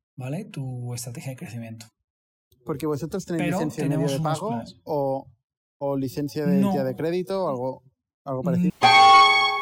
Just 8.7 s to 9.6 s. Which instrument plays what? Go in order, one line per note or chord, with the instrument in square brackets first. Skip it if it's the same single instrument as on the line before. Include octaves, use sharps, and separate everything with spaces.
[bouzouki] G#4 G5 A5 [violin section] C#6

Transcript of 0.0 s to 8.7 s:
¿vale? Tu estrategia de crecimiento. Porque vosotros tenéis licencia de pago o, o, licencia de, de crédito o algo, algo parecido.